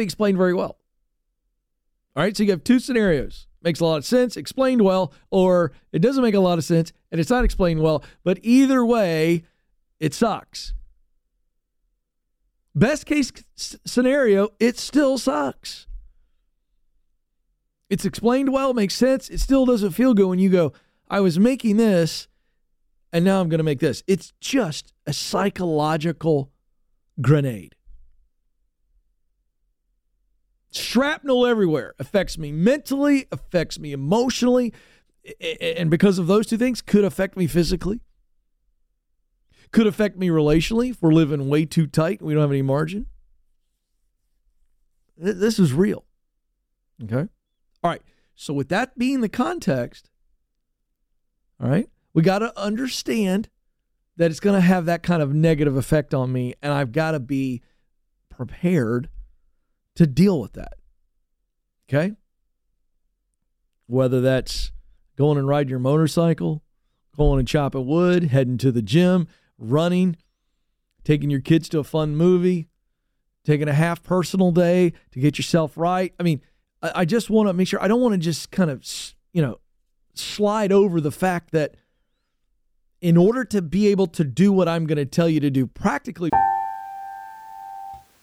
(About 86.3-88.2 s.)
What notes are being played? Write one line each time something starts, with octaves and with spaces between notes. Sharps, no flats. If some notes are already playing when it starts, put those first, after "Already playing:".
G5 A5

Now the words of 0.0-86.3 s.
explained very well. All right, so you have two scenarios. Makes a lot of sense, explained well, or it doesn't make a lot of sense and it's not explained well, but either way, it sucks. Best case scenario, it still sucks. It's explained well, makes sense. It still doesn't feel good when you go, I was making this and now I'm going to make this. It's just a psychological grenade. Shrapnel everywhere affects me mentally, affects me emotionally, and because of those two things, could affect me physically, could affect me relationally if we're living way too tight we don't have any margin. This is real. Okay. All right. So, with that being the context, all right, we got to understand that it's going to have that kind of negative effect on me, and I've got to be prepared to deal with that. Okay? Whether that's going and riding your motorcycle, going and chopping wood, heading to the gym, running, taking your kids to a fun movie, taking a half personal day to get yourself right. I mean, I just want to make sure I don't want to just kind of, you know, slide over the fact that in order to be able to do what I'm going to tell you to do practically